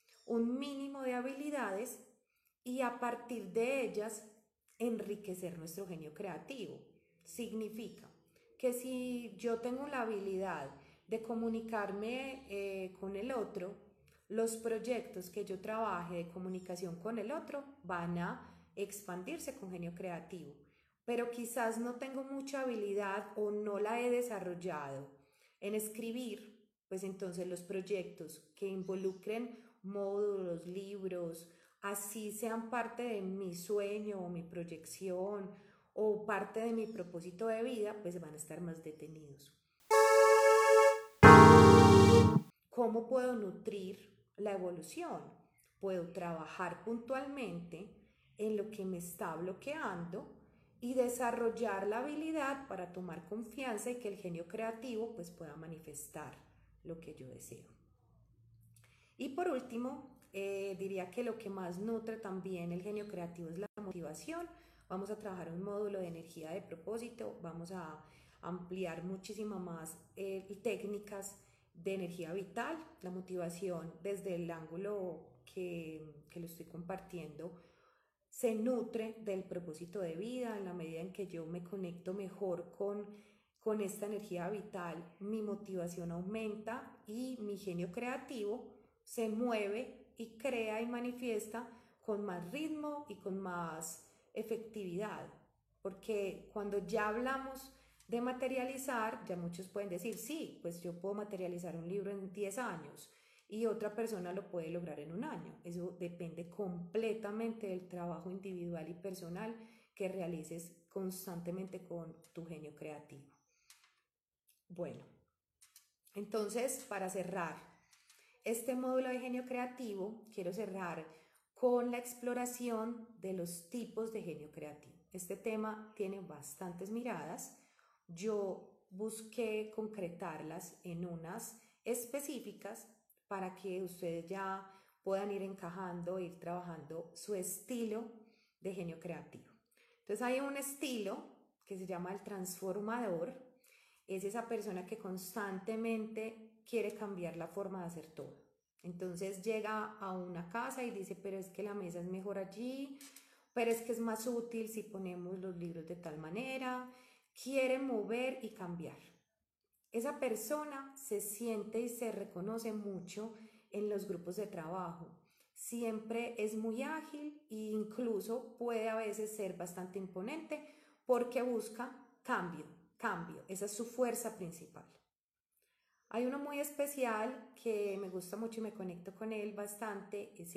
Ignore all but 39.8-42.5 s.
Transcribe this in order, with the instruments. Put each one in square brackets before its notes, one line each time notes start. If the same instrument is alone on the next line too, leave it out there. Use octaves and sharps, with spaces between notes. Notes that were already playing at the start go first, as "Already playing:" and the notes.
[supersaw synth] A4 C#5
[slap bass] F#2 A2 C#4 [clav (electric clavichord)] D#3 A3 G#4 [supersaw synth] G4 A#4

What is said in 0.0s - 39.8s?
un mínimo de habilidades y a partir de ellas enriquecer nuestro genio creativo. Significa que si yo tengo la habilidad de comunicarme eh, con el otro, los proyectos que yo trabaje de comunicación con el otro van a expandirse con genio creativo, pero quizás no tengo mucha habilidad o no la he desarrollado en escribir, pues entonces los proyectos que involucren módulos, libros, así sean parte de mi sueño o mi proyección o parte de mi propósito de vida, pues van a estar más detenidos.